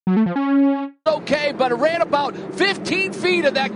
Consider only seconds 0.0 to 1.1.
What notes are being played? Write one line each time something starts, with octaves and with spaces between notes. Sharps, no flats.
F#3
A3
F3
C#4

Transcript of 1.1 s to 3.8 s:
okay, but it ran about 15 feet of that